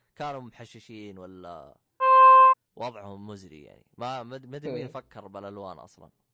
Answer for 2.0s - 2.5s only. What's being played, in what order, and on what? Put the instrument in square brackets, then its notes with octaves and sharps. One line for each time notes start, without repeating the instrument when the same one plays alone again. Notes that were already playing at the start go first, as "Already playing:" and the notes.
[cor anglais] C5